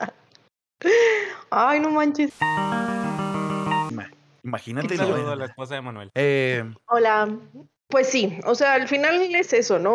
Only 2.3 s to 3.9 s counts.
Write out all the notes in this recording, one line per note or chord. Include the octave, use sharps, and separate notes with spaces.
D#3 A#5
G3
A#3
G3
D#3
G3
D#3
G3
D#3 A#5